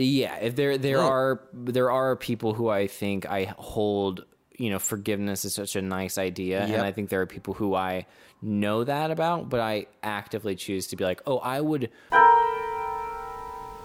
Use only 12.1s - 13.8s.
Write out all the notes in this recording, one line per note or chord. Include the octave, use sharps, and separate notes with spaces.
A4 A#4 G5 B5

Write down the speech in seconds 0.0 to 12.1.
yeah, if there there Right. are there are people who I think I hold you know forgiveness is such a nice idea Yep. and I think there are people who I know that about but I actively choose to be like, "Oh, I would